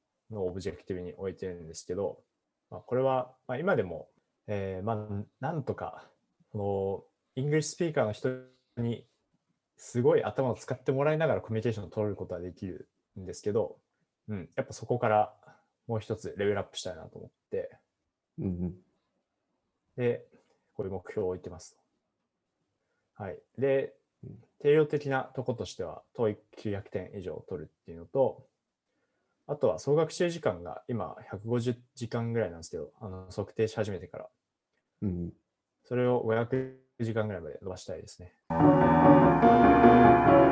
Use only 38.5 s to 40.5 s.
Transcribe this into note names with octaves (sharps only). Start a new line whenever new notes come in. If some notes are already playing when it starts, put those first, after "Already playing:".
Already playing: E2
D3 F#3 C#4
E2
D3 F#3 C#4
C#2
B2 A#3
C#2
B2 A#3
C#2
C#3 F#3 C#4 E4